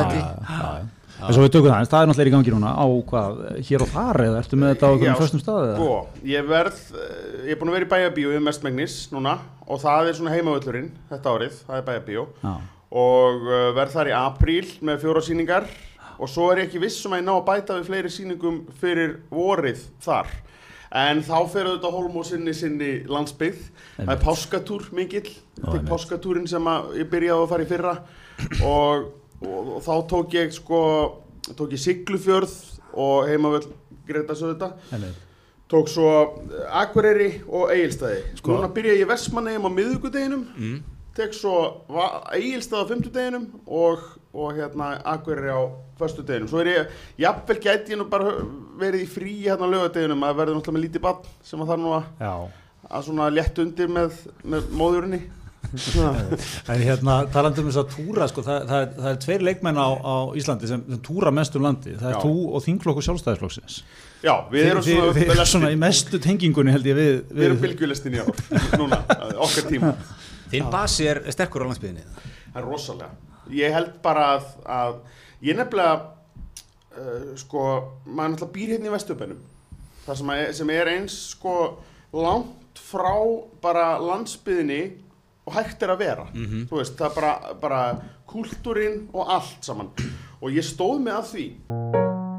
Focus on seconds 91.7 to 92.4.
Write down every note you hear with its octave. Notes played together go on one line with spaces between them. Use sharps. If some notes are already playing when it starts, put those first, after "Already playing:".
Already playing: A#2
F#3 A#4 C#5